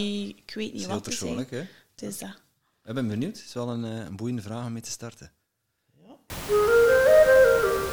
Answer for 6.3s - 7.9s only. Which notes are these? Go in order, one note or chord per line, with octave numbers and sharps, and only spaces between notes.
G#4
A#4
C5
D#5
C5
A#4
G4